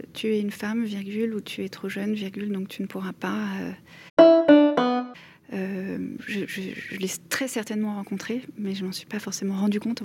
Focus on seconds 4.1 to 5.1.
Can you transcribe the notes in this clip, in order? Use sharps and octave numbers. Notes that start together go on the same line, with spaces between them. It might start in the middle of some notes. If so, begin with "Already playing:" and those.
E4
D4
B3